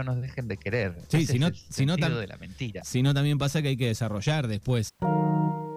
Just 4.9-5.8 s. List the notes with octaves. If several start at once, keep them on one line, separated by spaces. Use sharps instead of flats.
D#3 F#3 A#4 F5